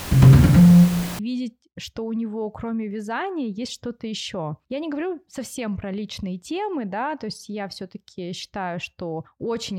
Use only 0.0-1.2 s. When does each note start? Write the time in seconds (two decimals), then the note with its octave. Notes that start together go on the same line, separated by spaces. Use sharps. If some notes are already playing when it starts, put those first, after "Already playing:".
0.11 C#3
0.22 C#3
0.33 E2
0.43 D3
0.54 F3